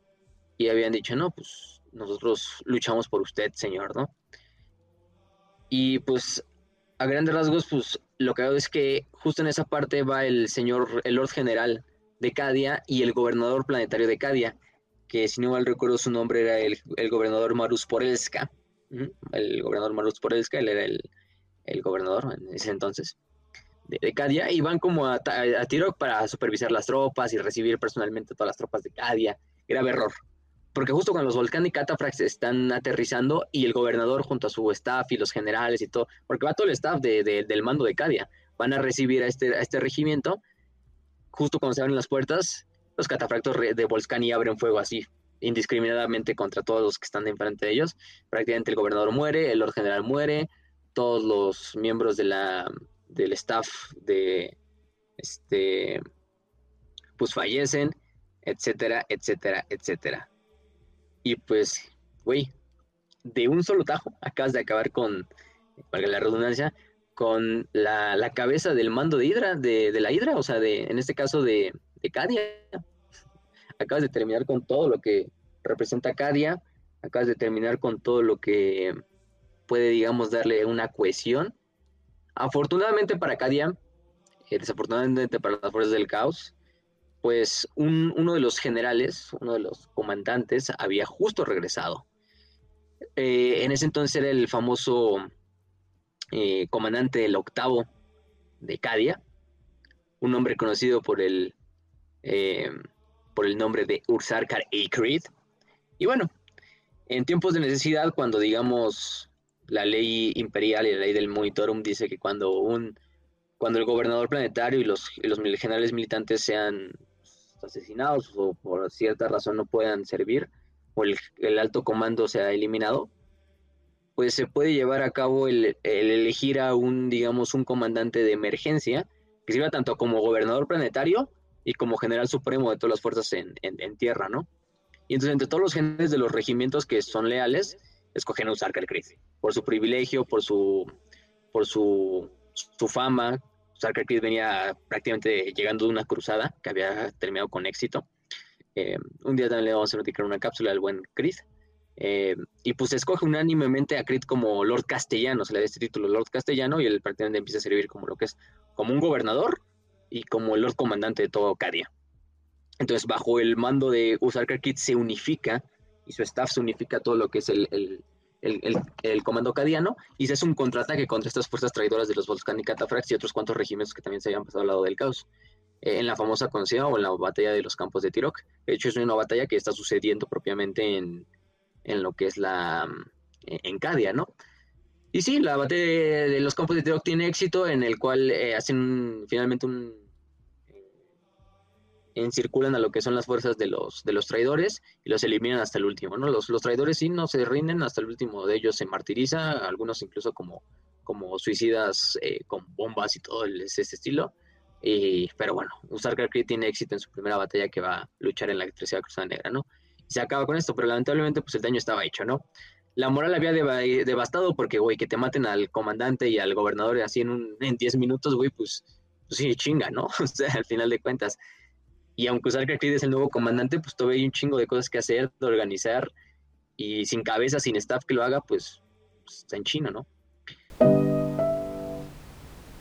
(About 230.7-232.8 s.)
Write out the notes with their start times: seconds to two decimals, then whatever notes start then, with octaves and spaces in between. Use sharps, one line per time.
230.80 D3 G3 B3 D#5
231.39 E5